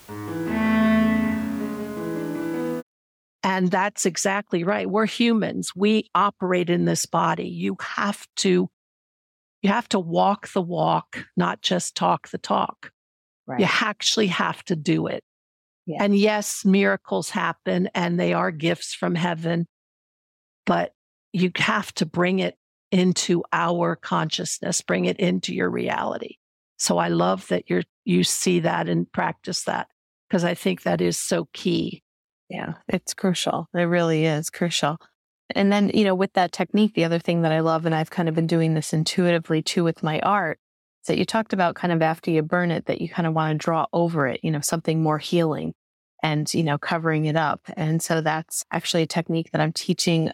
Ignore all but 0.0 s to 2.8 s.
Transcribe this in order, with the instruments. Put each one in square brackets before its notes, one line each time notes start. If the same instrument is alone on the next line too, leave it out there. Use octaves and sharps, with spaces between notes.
[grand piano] G#2
E3
[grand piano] E2 [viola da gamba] A3
[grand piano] E2
E2
C#3
F#2
C#3
G#3
G#3
E3
D4
E3
B3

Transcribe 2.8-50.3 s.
And that's exactly right. We're humans. We operate in this body. You have to, you have to walk the walk, not just talk the talk. Right. You actually have to do it. Yeah. And yes, miracles happen and they are gifts from heaven, but you have to bring it into our consciousness, bring it into your reality. So I love that you're, you see that and practice that because I think that is so key. Yeah, it's crucial. It really is crucial. And then, you know, with that technique, the other thing that I love, and I've kind of been doing this intuitively too with my art, that you talked about kind of after you burn it, that you kind of want to draw over it, you know, something more healing and, you know, covering it up. And so that's actually a technique that I'm teaching.